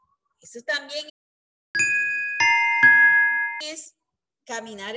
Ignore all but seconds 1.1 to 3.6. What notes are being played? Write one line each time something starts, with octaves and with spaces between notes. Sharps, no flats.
G#6 D#7
A#5 A6 C7
G#6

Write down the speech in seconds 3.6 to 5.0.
es caminar